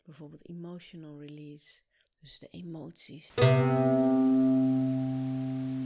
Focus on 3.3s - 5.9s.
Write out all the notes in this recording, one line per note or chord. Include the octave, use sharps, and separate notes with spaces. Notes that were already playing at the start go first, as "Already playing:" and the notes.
C3 B3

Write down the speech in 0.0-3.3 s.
bijvoorbeeld emotional release. Dus de emoties,